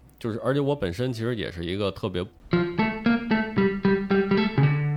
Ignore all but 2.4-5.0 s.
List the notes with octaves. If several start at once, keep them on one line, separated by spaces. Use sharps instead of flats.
F3
A3
A#3
A3
G3
G3
G3
G3
A3
C#3
D3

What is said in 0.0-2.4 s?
就是而且我本身其实也是一个特别